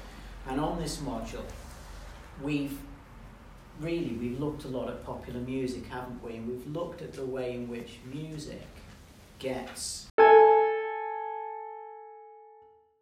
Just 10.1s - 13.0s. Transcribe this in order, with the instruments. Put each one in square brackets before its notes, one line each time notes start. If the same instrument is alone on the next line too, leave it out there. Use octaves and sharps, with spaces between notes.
[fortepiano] A4 G#5